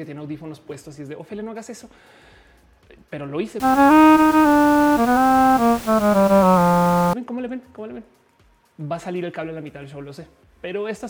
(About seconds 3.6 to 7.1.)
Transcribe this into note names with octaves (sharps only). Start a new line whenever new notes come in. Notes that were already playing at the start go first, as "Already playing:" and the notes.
C4
C#4
D#4
D#4
D#4
D4
A#3
B3
C4
A#3
A3
G#3
G3
G3
F#3
F3